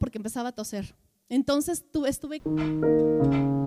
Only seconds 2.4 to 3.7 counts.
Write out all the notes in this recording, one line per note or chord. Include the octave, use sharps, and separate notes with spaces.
D#3
A#3 D#4 A#4
C#3